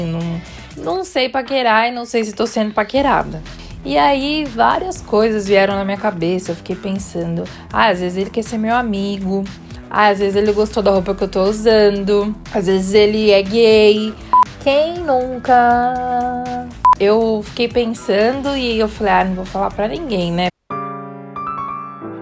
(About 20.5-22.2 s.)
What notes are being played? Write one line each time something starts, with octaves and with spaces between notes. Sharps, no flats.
C#3 G3 D6
D6
E6
C#6
D6
A2 E3 G3